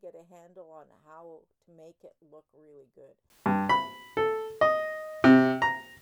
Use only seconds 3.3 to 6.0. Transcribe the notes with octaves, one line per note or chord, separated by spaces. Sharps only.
G2
B5
A4
D#5
C3
A#5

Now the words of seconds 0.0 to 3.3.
get a handle on how to make it look really good.